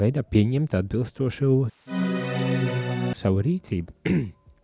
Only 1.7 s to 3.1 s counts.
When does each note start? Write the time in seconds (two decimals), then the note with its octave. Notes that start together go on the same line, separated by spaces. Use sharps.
1.85 C3 F#3 B4 D#5
2.22 F#5 A5
2.58 B2 F#3